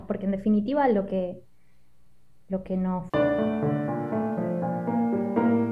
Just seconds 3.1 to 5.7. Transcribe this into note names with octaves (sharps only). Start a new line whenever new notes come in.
D2 D4 D5
A3
D3
A#2
A3
F3
A#2
A#3
G3
A2 A#3 A#4